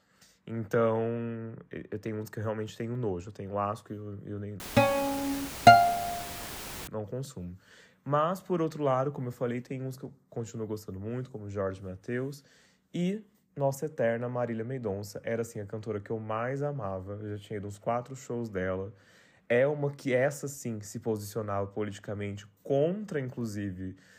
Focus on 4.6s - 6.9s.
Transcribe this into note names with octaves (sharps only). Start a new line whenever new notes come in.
C#4
F5